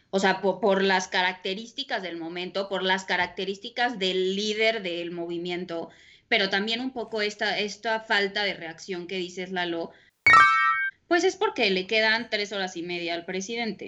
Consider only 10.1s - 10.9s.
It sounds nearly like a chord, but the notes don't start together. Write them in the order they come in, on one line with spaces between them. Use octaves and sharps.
C#7 A#6 E6 D6 G6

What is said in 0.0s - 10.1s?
O sea, por, las características del momento, por las características del líder del movimiento, pero también un poco esta, esta falta de reacción que dices, Lalo,